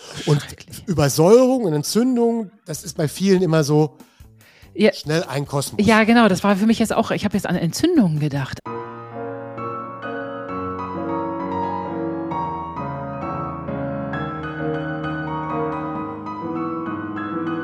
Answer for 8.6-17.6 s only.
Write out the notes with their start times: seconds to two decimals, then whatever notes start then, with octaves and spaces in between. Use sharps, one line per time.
8.66 A#2 B5 D#6
9.11 A#3 C#4
9.57 A#2 C#6 E6
10.02 A#3 C#4 D#6 F#6
10.49 F#2 C#6 E6
10.79 B5 D#6
10.94 E3 A#3 C#4
11.09 A#5 C#6
11.39 F#2 B5
11.52 A#5
11.63 G#5 B5
11.85 E3 A#3 C#4
12.31 E2 A#5 C#6
12.76 C#3 G#3 C#4 B5 D#6
13.13 D#6
13.21 E2 C#6 E6
13.68 C#3 G#3 C#4
14.12 D#2 E6 G#6
14.43 D#6 F#6
14.58 D#3 A#3 C#4
14.74 D#6 F#6
15.04 D#2 D#6 F#6
15.27 A#5 C#6
15.43 C#6
15.49 D#3 A#3 C#4 B5 D#6
15.72 B5 D#6
15.95 G#2 B5 D#6
16.26 B5 D#6
16.41 E3 B3
16.55 C#6 E6
16.86 G#2 D#6 F#6
17.16 E6 G#6
17.32 E3 B3
17.47 D#6 F#6